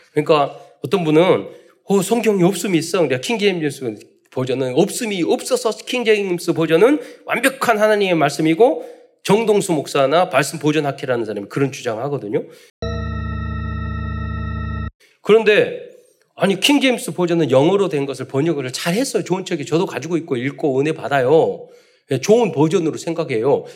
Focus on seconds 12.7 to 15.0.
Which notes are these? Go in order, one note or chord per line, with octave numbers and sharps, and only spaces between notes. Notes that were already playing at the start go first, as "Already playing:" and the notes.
D2 G#2 D#3 A3 E6 A#6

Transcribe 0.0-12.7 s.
그러니까 어떤 분은 어, 성경이 없음이 있어. 그러니까 킹 제임스 버전은 없음이 없어서 킹 제임스 버전은 완벽한 하나님의 말씀이고 정동수 목사나 말씀 보존학회라는 사람이 그런 주장하거든요.